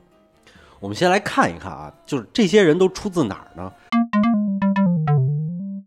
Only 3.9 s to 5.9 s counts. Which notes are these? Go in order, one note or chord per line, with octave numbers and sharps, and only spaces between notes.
A#3
G#3
A#3
G#3
G3
G3
G3
F3
D#3
D3
C3
D3
D#3
F3
G3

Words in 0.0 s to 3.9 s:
我们先来看一看啊，就是这些人都出自哪儿呢？